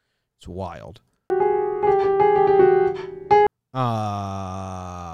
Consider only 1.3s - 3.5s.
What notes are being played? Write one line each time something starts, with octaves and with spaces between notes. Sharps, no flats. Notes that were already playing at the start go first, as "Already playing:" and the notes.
Already playing: F#4 G4
G#4
G#4
G4
G4
G#4
G4
G4
F#4
G#4